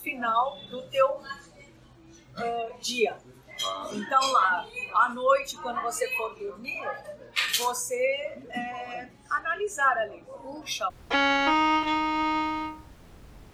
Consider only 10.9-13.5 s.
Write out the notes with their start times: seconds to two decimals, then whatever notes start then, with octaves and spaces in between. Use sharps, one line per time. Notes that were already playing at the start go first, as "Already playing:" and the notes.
11.11 C#4
11.47 D#4
11.84 D#4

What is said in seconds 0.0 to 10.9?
final do teu é, dia. Então lá, à noite, quando você for dormir, você é, analisar ali. Puxa,